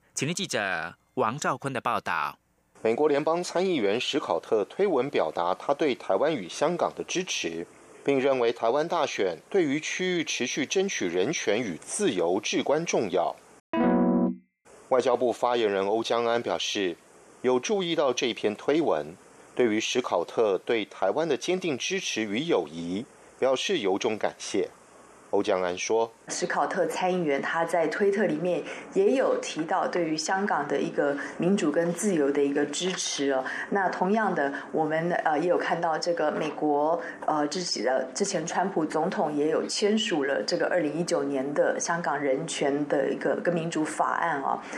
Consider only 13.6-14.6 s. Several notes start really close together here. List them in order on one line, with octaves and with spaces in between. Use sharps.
E4 A#3 B3 F#3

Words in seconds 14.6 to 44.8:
外交部发言人欧江安表示，有注意到这篇推文，对于史考特对台湾的坚定支持与友谊，表示由衷感谢。欧江安说：“史考特参议员他在推特里面也有提到对于香港的一个民主跟自由的一个支持哦。那同样的，我们呃也有看到这个美国呃自己的之前川普总统也有签署了这个二零一九年的香港人权的一个跟民主法案啊。